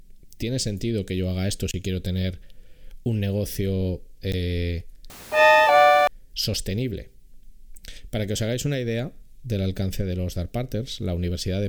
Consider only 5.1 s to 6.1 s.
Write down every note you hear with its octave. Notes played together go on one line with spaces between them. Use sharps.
D#5 A5
D5 F#5